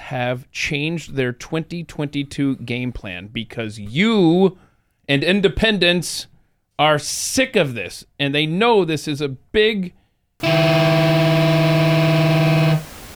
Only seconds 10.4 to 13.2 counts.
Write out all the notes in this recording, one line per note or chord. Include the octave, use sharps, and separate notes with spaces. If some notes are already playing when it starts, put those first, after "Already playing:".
D#3 E4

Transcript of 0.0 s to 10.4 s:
have changed their 2022 game plan because you and independents are sick of this and they know this is a big